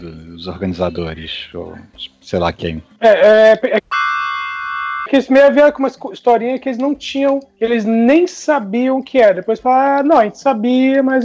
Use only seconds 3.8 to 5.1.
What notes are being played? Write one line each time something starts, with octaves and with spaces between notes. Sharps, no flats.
C#6 D6 E6 F#6 G6 C7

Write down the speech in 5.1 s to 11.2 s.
que eles meio vieram com uma historinha que eles não tinham, que eles nem sabiam o que era. Depois falaram, ah, não, a gente sabia, mas